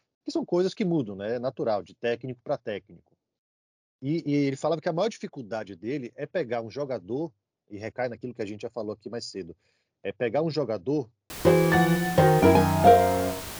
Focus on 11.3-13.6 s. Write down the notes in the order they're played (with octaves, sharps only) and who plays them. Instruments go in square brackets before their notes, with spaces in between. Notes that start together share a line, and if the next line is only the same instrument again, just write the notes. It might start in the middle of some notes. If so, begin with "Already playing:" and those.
[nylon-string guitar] E3 [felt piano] F#4 G#4 C5
[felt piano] F3 F#5 A6
[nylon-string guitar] D#3 [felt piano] F#4 A#4 C5
[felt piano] F#2 [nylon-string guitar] E4 A#4 G5
[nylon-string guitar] D#3 G#5
A#4 C5 F5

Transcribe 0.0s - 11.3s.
que são coisas que mudam, né? É natural, de técnico para técnico. E, e, ele falava que a maior dificuldade dele é pegar um jogador, e recai naquilo que a gente já falou aqui mais cedo, é pegar um jogador